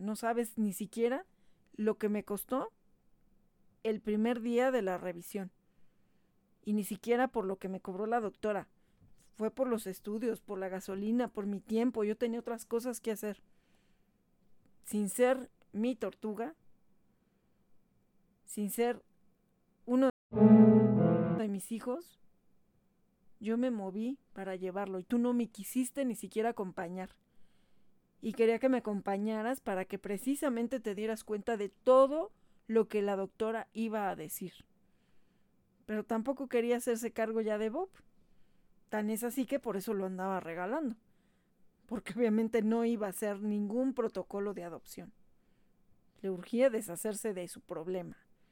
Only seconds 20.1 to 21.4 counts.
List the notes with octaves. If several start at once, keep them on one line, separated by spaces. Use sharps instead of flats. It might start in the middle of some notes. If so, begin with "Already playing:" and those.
B2 G#3 A3
E3 F3